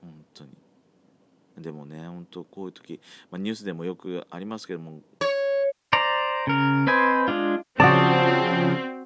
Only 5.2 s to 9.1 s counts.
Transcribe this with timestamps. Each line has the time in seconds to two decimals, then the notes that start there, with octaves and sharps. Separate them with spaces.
5.21 C#5
5.93 C5 D5 A#5
6.47 C#3 A#4
6.87 C4 B4 C5 D#5 G#5
7.28 G#3 D4 F4
7.80 C#3 F3 C4 F#4 D5 A5 D#6